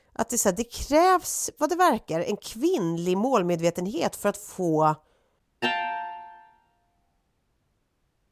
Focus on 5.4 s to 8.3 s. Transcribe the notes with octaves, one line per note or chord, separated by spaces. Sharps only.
F5 G5 A5 A#5